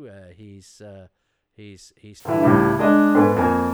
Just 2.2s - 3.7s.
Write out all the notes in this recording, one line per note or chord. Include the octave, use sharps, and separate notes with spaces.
G2 D3 E3
C#2 A2 G3 E4
G#3 D4 D#5
G#2 B3 A4 G#5
F2 A#3 G#5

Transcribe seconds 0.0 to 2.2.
where he's uh, he's he's